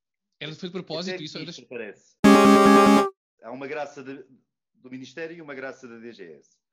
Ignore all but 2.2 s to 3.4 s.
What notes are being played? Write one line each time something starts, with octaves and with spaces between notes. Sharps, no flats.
G#3 C#4 G4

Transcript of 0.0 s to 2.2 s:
Ela foi de propósito, isso, isso parece.